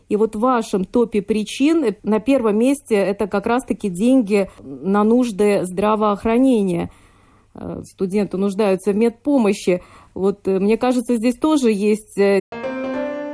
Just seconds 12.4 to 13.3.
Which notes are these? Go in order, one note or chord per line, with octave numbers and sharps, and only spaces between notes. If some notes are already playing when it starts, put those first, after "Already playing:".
A#3
C4
C4
D4